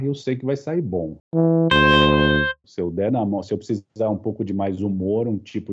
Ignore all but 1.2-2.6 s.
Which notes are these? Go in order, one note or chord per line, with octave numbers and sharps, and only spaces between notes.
E3
D2 C5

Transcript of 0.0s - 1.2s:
eu sei que vai sair bom.